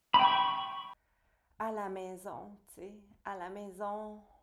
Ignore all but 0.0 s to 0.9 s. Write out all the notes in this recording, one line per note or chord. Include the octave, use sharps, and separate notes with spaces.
B5
G5
C#6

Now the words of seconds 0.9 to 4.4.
à la maison, tu à la maison,